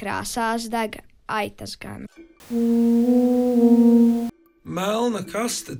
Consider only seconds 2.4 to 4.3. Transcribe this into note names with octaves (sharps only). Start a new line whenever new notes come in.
A#3
B3
A#3